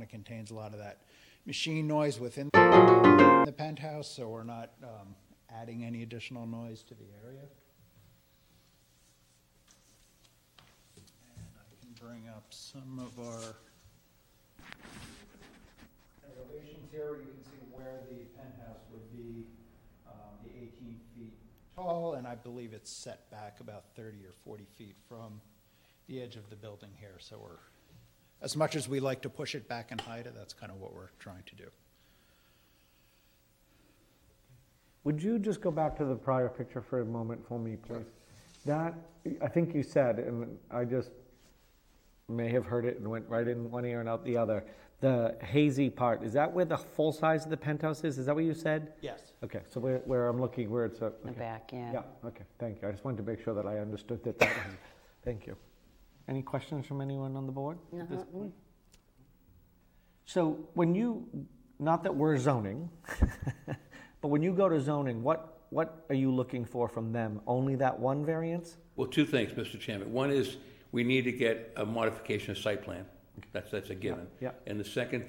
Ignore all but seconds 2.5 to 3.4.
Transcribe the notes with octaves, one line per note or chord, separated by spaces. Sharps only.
F3 A#3 A4 D5
A#2 F#3 G#4 D#5
F#4
G2 F4 B4
C#3 A#3 C5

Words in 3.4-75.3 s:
the penthouse, so we're not um, adding any additional noise to the area. And I can bring up some of our elevations here. You can see where the penthouse would be, um, the 18 feet tall, and I believe it's set back about 30 or 40 feet from the edge of the building here. So we're, as much as we like to push it back and hide it, that's kind of what we're trying to do. Would you just go back to the prior picture for a moment for me, please? That, I think you said, and I just may have heard it and went right in one ear and out the other. The hazy part, is that where the full size of the penthouse is? Is that what you said? Yes. Okay, so where, where I'm looking, where it's a. The okay. back, yeah. Yeah, okay, thank you. I just wanted to make sure that I understood that that was, thank you. Any questions from anyone on the board at this point? So when you, not that we're zoning, but when you go to zoning, what, what are you looking for from them? Only that one variance? Well, two things, Mr. Chairman. One is, we need to get a modification of site plan. That's, that's a given. Yeah, yeah. And the second